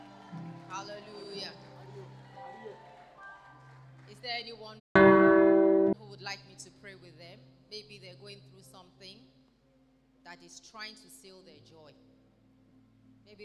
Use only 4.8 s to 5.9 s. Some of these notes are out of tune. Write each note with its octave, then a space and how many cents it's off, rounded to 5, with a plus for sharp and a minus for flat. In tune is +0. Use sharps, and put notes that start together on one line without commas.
G3 -15 E4 +0